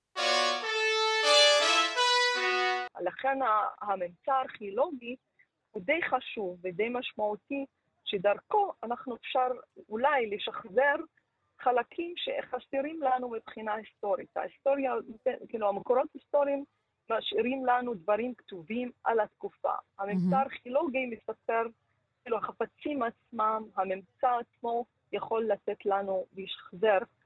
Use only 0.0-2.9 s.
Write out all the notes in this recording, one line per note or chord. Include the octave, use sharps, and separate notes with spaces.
B3 F4 F#4 C#5 D5
A4
D4 G#4 D5
E4 F4 A4 E5
B4
B3 F#4